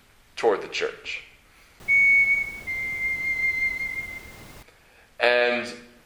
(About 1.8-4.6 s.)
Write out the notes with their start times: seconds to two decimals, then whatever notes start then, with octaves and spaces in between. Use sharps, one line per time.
1.88 C#7
2.66 C7